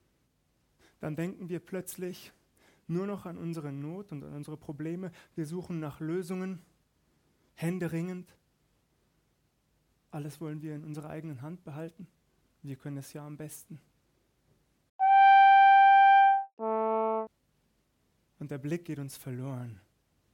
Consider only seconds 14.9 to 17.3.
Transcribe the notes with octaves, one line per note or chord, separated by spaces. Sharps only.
G5
A3